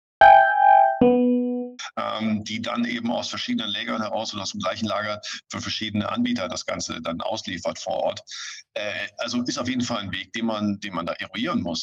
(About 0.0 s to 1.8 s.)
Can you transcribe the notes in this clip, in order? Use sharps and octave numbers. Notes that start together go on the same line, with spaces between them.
E5 G5 G#5 G6
B3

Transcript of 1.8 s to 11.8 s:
ähm, die dann eben aus verschiedenen Lägern heraus oder aus dem gleichen Lager für verschiedene Anbieter das Ganze dann ausliefert vor Ort. Äh, also ist auf jeden Fall ein Weg, den man, den man da eruieren muss,